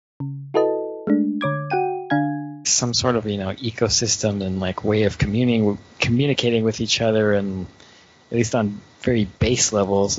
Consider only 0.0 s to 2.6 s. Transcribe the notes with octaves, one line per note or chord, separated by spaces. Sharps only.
C#3
E4 F#4 A4 B4 D#5 A5
G#3 A3 D4
D3 C#5 D6 G#6
F#4 F#5 G5 D#7
D3 D4 F5 G#5 G#6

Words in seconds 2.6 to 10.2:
some sort of you know ecosystem and like way of communing communicating with each other, and at least on very base levels,